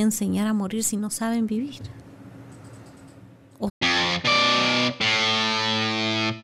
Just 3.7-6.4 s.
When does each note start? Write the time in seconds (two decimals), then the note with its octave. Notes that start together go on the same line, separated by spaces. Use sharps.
3.82 F2
4.25 B2 D5
5.01 A2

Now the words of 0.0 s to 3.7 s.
enseñar a morir si no saben vivir? O